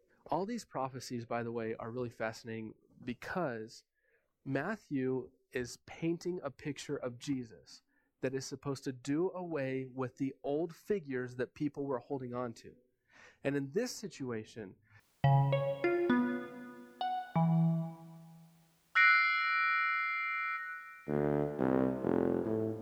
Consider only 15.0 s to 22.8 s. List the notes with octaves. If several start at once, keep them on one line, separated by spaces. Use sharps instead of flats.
C#3
C#5
F4
B3
F#5
E3
E6 F#6 A#6 C7 D7
D2
C2
F1
A2